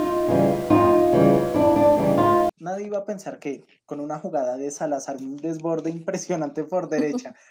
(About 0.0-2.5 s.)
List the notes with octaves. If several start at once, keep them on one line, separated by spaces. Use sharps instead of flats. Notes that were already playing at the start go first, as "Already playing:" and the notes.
Already playing: D#4 F4
C#3 E3 G3
F2 D#4 F4
C#3 E3 G3
F2 D4 E4
D4
C#3 E3 G3 D#4
D#4 F4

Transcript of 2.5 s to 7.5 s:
Nadie iba a pensar que con una jugada de Salazar, un desborde impresionante por derecha,